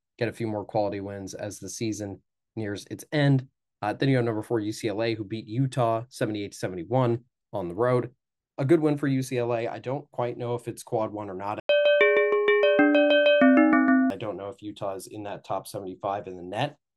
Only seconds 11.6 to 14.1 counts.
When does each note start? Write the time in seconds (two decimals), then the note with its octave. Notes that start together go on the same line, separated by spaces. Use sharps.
11.69 D5
11.85 D5
12.01 G#4
12.17 G#4
12.32 G#4
12.48 G#4
12.63 D5
12.79 D4
12.95 D5
13.10 D5
13.26 D5
13.41 C4
13.57 D#4
13.73 C4
13.88 C4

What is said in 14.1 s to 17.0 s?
I don't know if Utah is in that top 75 in the net